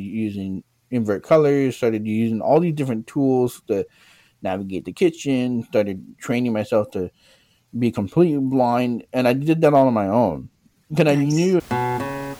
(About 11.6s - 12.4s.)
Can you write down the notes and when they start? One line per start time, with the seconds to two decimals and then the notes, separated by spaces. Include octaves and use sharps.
11.71 B2
12.00 C#3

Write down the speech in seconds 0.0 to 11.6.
using invert colors, started using all these different tools to navigate the kitchen, started training myself to be completely blind, and I did that all on my own. Because nice. I knew